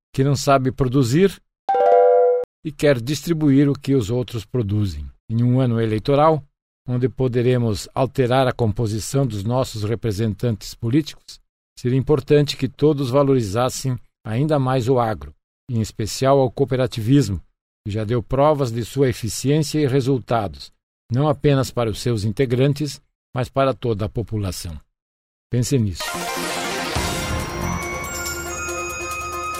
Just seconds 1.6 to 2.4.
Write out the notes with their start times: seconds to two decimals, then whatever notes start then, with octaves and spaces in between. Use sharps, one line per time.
1.69 G5
1.74 B4
1.80 D5
1.86 F5
1.92 B4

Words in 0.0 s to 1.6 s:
que não sabe produzir